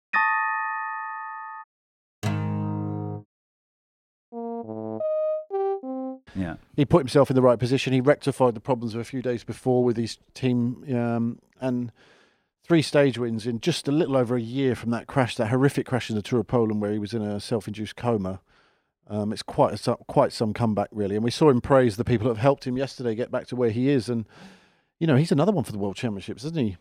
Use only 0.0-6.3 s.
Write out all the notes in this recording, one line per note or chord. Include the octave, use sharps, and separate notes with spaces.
A5 C#6 D#6 A6 A#6 D#7
G#2 D#3
A#3
A2
D#5
G4
C4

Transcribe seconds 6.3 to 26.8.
Yeah. He put himself in the right position. He rectified the problems of a few days before with his team um, and three stage wins in just a little over a year from that crash, that horrific crash in the Tour of Poland where he was in a self-induced coma. Um, it's quite a, quite some comeback really, and we saw him praise the people that have helped him yesterday get back to where he is. And you know, he's another one for the World Championships, isn't he?